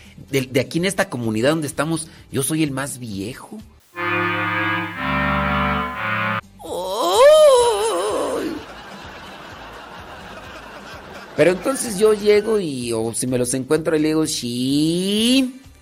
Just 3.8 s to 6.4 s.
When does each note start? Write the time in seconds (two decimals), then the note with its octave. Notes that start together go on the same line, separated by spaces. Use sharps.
3.95 G#2 F3 F4
4.44 E4
4.94 D2 D3 G3 C4
5.43 B3
5.93 A2 F3 G#3